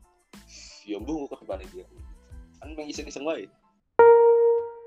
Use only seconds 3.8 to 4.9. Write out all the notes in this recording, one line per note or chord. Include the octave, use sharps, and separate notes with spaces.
A#4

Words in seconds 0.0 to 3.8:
ya mbuh kok kebalik dia kan main iseng-iseng wae